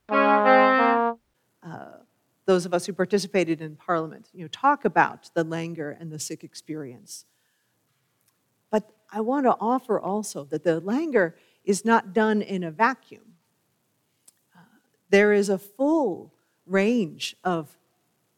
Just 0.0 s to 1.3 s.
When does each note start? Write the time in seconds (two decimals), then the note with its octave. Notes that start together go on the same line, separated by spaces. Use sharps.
0.11 G#3 C#4
0.45 C4
0.79 A#3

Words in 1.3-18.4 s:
uh, those of us who participated in Parliament, you know, talk about the langar and the Sikh experience. But I want to offer also that the langar is not done in a vacuum. Uh, there is a full range of